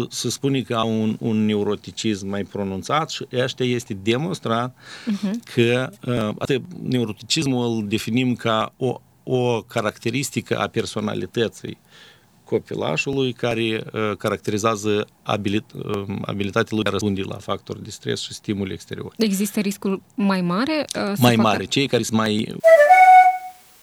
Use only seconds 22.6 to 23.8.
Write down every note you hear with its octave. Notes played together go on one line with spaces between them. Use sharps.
E5
D5
F#5